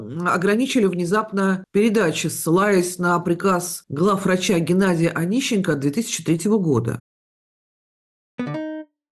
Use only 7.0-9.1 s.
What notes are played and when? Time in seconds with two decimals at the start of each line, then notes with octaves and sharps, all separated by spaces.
8.39 B3
8.47 D3
8.54 D#4